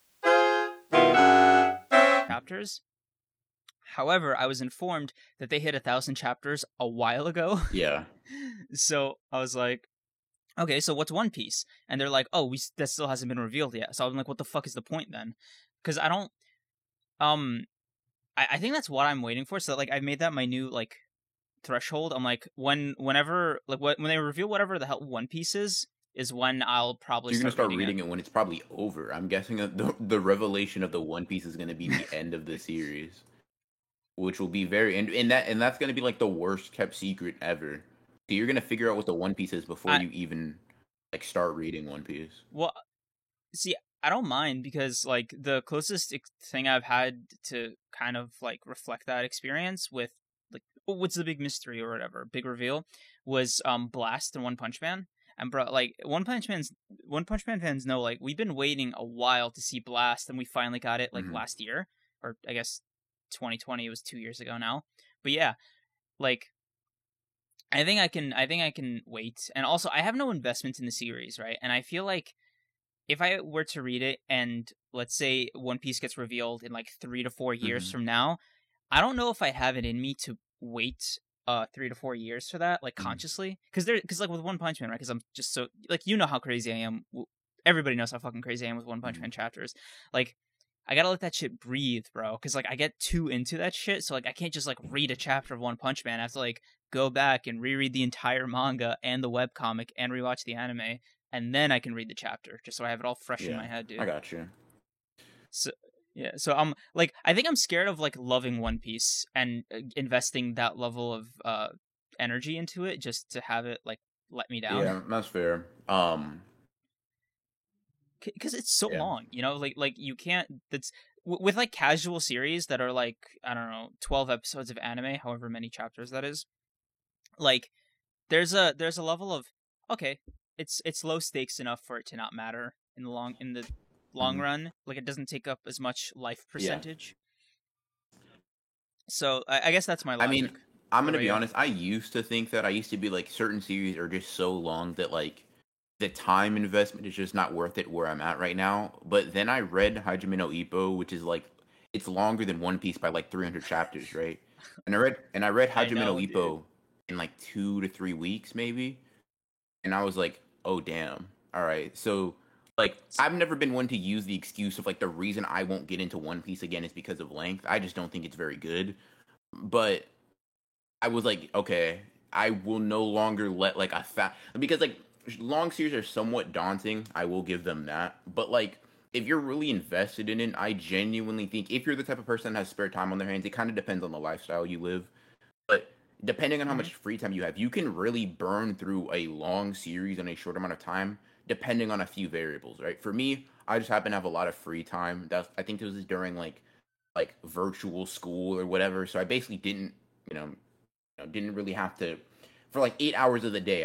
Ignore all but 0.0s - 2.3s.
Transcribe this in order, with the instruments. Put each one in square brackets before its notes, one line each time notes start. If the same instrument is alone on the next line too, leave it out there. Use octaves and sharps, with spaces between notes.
[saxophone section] F4 G#4 C5
B2 D#3 G3 B3 E4 F4
F#2 D4 G#4 E5 F#5
C4 C#4 E5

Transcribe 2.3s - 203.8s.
chapters. However, I was informed that they hit a thousand chapters a while ago. Yeah. so I was like, okay, so what's One Piece? And they're like, oh, we that still hasn't been revealed yet. So I'm like, what the fuck is the point then? Because I don't, um, I, I think that's what I'm waiting for. So like, I've made that my new like threshold. I'm like, when whenever like what, when they reveal whatever the hell One Piece is, is when I'll probably. So you're gonna start reading, reading it. it. when it's probably over. I'm guessing the the revelation of the One Piece is gonna be the end of the series which will be very and, and that and that's going to be like the worst kept secret ever. So you're going to figure out what the One Piece is before I, you even like start reading One Piece. Well, see, I don't mind because like the closest thing I've had to kind of like reflect that experience with like what's the big mystery or whatever big reveal was um Blast and One Punch Man. And bro, like One Punch Man's One Punch Man fans know, like we've been waiting a while to see Blast, and we finally got it like mm-hmm. last year, or I guess 2020 it was two years ago now. But yeah like i think i can i think i can wait. And also i have no investment in the series right? And i feel like if i were to read it and let's say one piece gets revealed in like three to four years mm-hmm. from now i don't know if i have it in me to wait uh three to four years for that like mm-hmm. consciously. Because there because like with one punch man right? Because i'm just so like you know how crazy i am. Everybody knows how fucking crazy i am with one punch mm-hmm. man chapters. Like I gotta let that shit breathe, bro. Cause like I get too into that shit, so like I can't just like read a chapter of One Punch Man. I have to like go back and reread the entire manga and the web comic and rewatch the anime, and then I can read the chapter, just so I have it all fresh yeah, in my head, dude. I got you. So yeah, so I'm like I think I'm scared of like loving One Piece and uh, investing that level of uh energy into it just to have it like let me down. Yeah, that's fair. Um because it's so yeah. long you know like like you can't that's w- with like casual series that are like I don't know, 12 episodes of anime, however many chapters that is. Like there's a there's a level of okay, it's it's low stakes enough for it to not matter in the long in the long mm-hmm. run. Like it doesn't take up as much life percentage. Yeah. So I, I, guess that's my logic. I mean, I'm gonna be honest. I used to think that I used to be like certain series are just so long that like the time investment is just not worth it where I'm at right now. But then I read Hajime no Ippo, which is like it's longer than One Piece by like 300 chapters, right? And I read and I read Hajime I know, no Ippo dude. in like two to three weeks, maybe. And I was like, oh damn, all right. So like I've never been one to use the excuse of like the reason I won't get into One Piece again is because of length. I just don't think it's very good. But I was like, okay, I will no longer let like a fat because like long series are somewhat daunting. I will give them that. But like if you're really invested in it, I genuinely think if you're the type of person that has spare time on their hands, it kind of depends on the lifestyle you live. But depending on how mm-hmm. much free time you have, you can really burn through a long series in a short amount of time, depending on a few variables, right? For me, I just happen to have a lot of free time. That's I think this was during like like virtual school or whatever. So I basically didn't, you know, didn't really have to for like eight hours of the day.